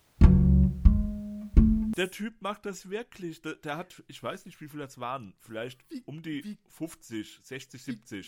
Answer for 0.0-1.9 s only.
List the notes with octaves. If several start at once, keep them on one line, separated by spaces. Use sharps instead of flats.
C#2 F#3
G#3
A3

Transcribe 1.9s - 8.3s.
Der Typ macht das wirklich. Der, der hat, ich weiß nicht, wie viele das waren. Vielleicht wie, um die wie, 50, 60, 70.